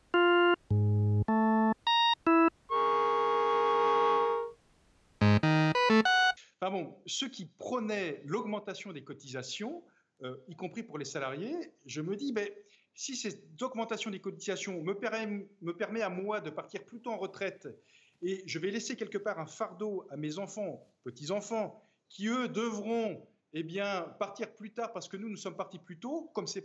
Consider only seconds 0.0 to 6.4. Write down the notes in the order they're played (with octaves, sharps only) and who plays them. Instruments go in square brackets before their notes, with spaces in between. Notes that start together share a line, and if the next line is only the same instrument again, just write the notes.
[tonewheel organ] F4
G#2
A3
A#5
E4
[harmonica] G#4 A#4 C#6
[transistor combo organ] G#2
D#3
B4
A3
F#5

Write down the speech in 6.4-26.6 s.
Enfin bon, ceux qui prônaient l'augmentation des cotisations, euh, y compris pour les salariés, je me dis, ben, si cette augmentation des cotisations me permet, me permet à moi de partir plus tôt en retraite et je vais laisser quelque part un fardeau à mes enfants, petits-enfants, qui eux devront eh bien, partir plus tard parce que nous, nous sommes partis plus tôt, comme c'est